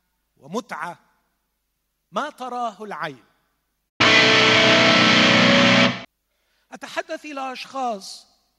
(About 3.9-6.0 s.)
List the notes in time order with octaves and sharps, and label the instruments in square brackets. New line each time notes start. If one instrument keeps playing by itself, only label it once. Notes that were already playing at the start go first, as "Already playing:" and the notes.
[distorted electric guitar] B1 A3